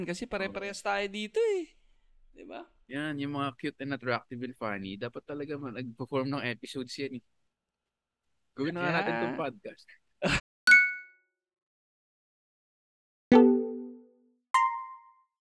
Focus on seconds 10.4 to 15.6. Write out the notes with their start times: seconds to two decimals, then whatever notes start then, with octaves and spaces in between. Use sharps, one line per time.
10.67 F#6 C#7
13.32 B3 G4 A4
14.54 A#5 C6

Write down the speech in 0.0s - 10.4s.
Kasi pare-parehas tayo dito eh. Di ba? Yan, yung mga cute and attractive and funny. Dapat talaga man, nag-perform ng episodes yan eh. Gawin na nga natin Yeah. itong podcast.